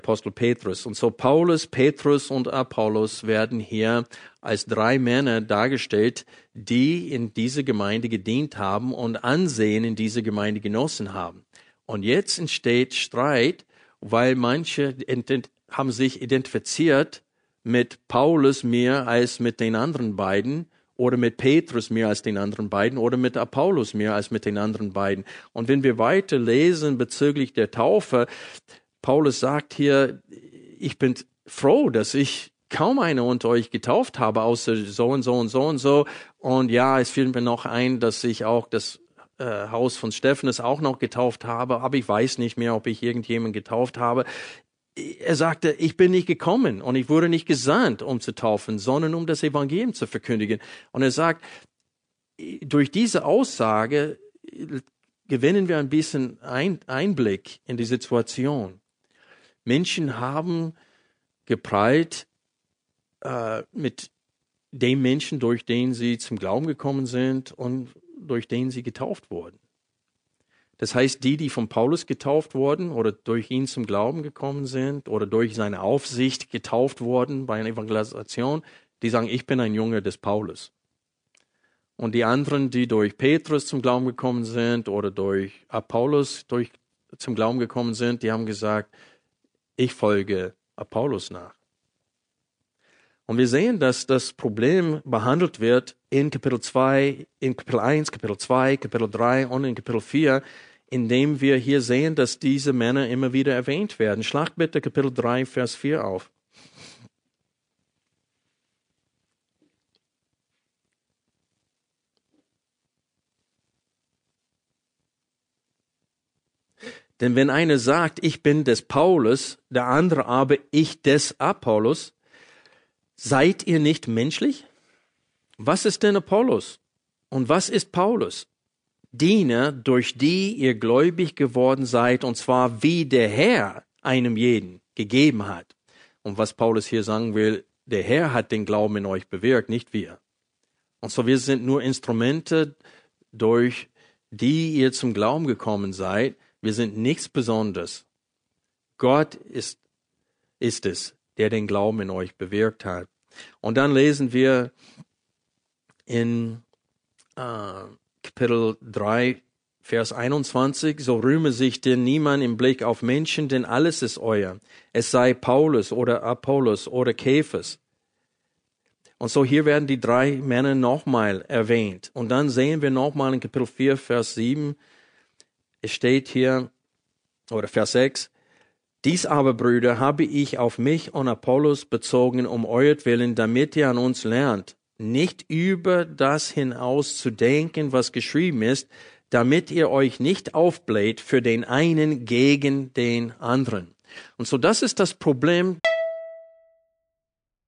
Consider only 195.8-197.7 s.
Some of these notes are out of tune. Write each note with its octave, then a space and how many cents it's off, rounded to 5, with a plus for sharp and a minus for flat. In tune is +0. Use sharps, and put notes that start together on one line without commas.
E5 -10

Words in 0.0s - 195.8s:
Apostel Petrus. Und so Paulus, Petrus und Apollos werden hier als drei Männer dargestellt, die in dieser Gemeinde gedient haben und Ansehen in dieser Gemeinde genossen haben. Und jetzt entsteht Streit, weil manche haben sich identifiziert mit Paulus mehr als mit den anderen beiden oder mit Petrus mehr als den anderen beiden oder mit Apollos mehr als mit den anderen beiden. Und wenn wir weiter lesen bezüglich der Taufe, Paulus sagt hier, ich bin froh, dass ich kaum einer unter euch getauft habe, außer so und so und so und so. Und ja, es fiel mir noch ein, dass ich auch das äh, Haus von Stephanus auch noch getauft habe, aber ich weiß nicht mehr, ob ich irgendjemanden getauft habe. Er sagte, ich bin nicht gekommen und ich wurde nicht gesandt, um zu taufen, sondern um das Evangelium zu verkündigen. Und er sagt, durch diese Aussage gewinnen wir ein bisschen Einblick in die Situation. Menschen haben geprallt äh, mit dem Menschen, durch den sie zum Glauben gekommen sind und durch den sie getauft wurden. Das heißt, die, die von Paulus getauft wurden oder durch ihn zum Glauben gekommen sind oder durch seine Aufsicht getauft wurden bei einer Evangelisation, die sagen, ich bin ein Junge des Paulus. Und die anderen, die durch Petrus zum Glauben gekommen sind oder durch Apollos durch, zum Glauben gekommen sind, die haben gesagt, ich folge Apollos nach. Und wir sehen, dass das Problem behandelt wird in Kapitel 2, in Kapitel 1, Kapitel 2, Kapitel 3 und in Kapitel 4, indem wir hier sehen, dass diese Männer immer wieder erwähnt werden. Schlagt bitte Kapitel 3, Vers 4 auf. Denn wenn einer sagt, ich bin des Paulus, der andere aber ich des Apollos, seid ihr nicht menschlich? Was ist denn Apollos? Und was ist Paulus? Diener, durch die ihr gläubig geworden seid, und zwar wie der Herr einem jeden gegeben hat. Und was Paulus hier sagen will, der Herr hat den Glauben in euch bewirkt, nicht wir. Und so wir sind nur Instrumente, durch die ihr zum Glauben gekommen seid, wir sind nichts Besonderes. Gott ist, ist es, der den Glauben in euch bewirkt hat. Und dann lesen wir in äh, Kapitel 3, Vers 21, so rühme sich denn niemand im Blick auf Menschen, denn alles ist euer. Es sei Paulus oder Apollos oder Käfers. Und so hier werden die drei Männer nochmal erwähnt. Und dann sehen wir nochmal in Kapitel 4, Vers 7, es steht hier, oder Vers 6, dies aber, Brüder, habe ich auf mich und Apollos bezogen, um euretwillen, damit ihr an uns lernt, nicht über das hinaus zu denken, was geschrieben ist, damit ihr euch nicht aufbläht für den einen gegen den anderen. Und so das ist das Problem,